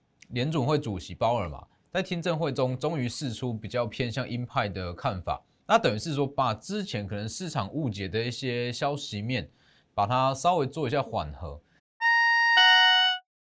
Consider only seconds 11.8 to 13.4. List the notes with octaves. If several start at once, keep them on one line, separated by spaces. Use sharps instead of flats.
A#5
F#5